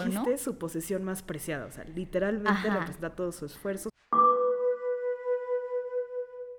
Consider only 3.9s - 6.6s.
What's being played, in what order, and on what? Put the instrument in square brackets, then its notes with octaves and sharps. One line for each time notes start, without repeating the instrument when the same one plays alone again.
[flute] B4 [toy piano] D6